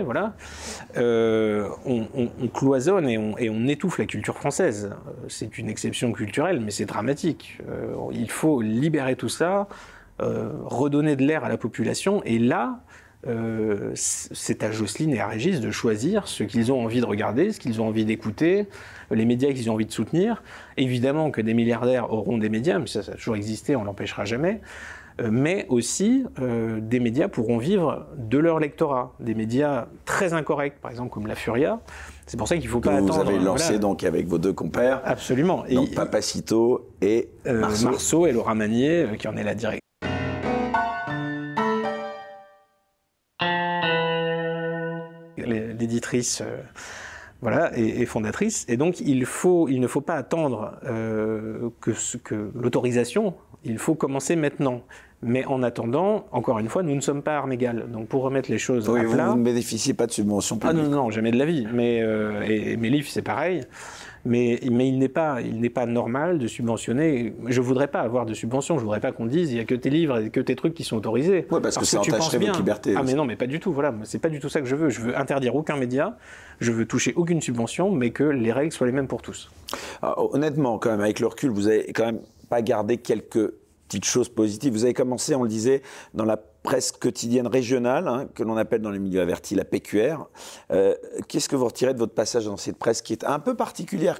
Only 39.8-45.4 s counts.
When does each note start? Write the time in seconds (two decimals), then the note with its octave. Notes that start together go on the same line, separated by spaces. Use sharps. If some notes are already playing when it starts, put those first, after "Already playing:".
40.02 F#1 C2 F7
40.43 C#2 A3 B3
40.74 F5 A5 A#5 C#6 F#6
41.07 D3 A6
41.57 A3 A4 B5 E6 A#6
41.84 D5 G5
43.41 F3
43.83 E3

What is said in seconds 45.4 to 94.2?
l'éditrice voilà, et, et, fondatrice. Et donc, il, faut, il ne faut pas attendre euh, que, que l'autorisation, il faut commencer maintenant. Mais en attendant, encore une fois, nous ne sommes pas armes égales. Donc, pour remettre les choses oui, à plat... Vous ne bénéficiez pas de subventions publiques. Ah non, non, jamais de la vie. Mais, euh, et, et mes livres, c'est pareil. Mais, mais il n'est pas, il n'est pas normal de subventionner. Je voudrais pas avoir de subvention. Je voudrais pas qu'on dise il y a que tes livres et que tes trucs qui sont autorisés. Oui, parce, parce, que ça entacherait votre liberté. Ah mais non, mais pas du tout. Voilà, c'est pas du tout ça que je veux. Je veux interdire aucun média. Je veux toucher aucune subvention, mais que les règles soient les mêmes pour tous. Alors, honnêtement, quand même, avec le recul, vous avez quand même pas gardé quelques petites choses positives. Vous avez commencé, on le disait, dans la presse quotidienne régionale, hein, que l'on appelle dans les milieux avertis la PQR. Euh, Qu'est-ce que vous retirez de votre passage dans cette presse qui est un peu particulière